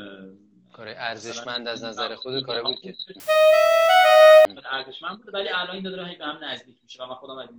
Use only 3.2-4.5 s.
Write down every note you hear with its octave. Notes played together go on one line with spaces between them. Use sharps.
D#5
E5
F#5
D#5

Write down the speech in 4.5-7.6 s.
ارزشمند بود ولی الان این داره به هم نزدیک میشه و من خودم از این